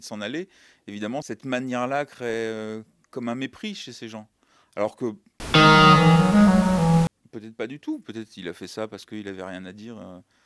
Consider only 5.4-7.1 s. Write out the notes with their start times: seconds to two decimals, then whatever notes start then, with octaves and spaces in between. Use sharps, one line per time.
5.55 D#3 G#3
5.76 F#3
5.96 E3
6.17 F#3
6.32 G#3
6.47 F#3
6.63 F#3
6.78 E3